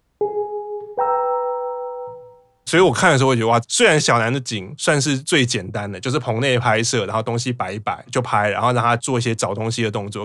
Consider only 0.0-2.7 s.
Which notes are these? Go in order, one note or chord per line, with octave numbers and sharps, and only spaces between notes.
G#4
B4 G5 A#5 E6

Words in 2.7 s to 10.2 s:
所以我看的时候，我觉得哇，虽然小南的景算是最简单的，就是棚内拍摄，然后东西摆一摆就拍，然后让他做一些找东西的动作。